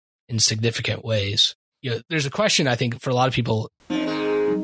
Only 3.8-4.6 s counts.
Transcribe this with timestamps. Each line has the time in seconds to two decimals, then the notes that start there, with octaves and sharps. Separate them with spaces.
3.90 F#2 F3 C4 D#4
4.06 G#2 D#3 G#3
4.48 F#3 G3 D#4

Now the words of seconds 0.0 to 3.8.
in significant ways. You know, there's a question I think for a lot of people.